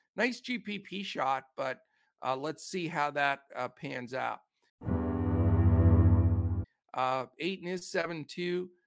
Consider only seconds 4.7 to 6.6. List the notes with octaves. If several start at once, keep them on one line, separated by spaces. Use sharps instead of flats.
E2 G2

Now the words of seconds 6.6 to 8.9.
Uh, Ayton is 7 2.